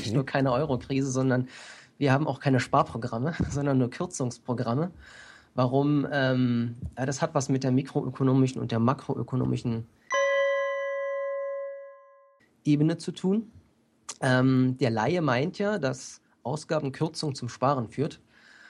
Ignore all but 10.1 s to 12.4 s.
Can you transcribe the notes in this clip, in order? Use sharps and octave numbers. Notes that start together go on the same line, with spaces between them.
C#5 C6 B6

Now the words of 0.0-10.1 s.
nicht nur keine Euro-Krise, sondern wir haben auch keine Sparprogramme, sondern nur Kürzungsprogramme. Warum? Ähm, das hat was mit der mikroökonomischen und der makroökonomischen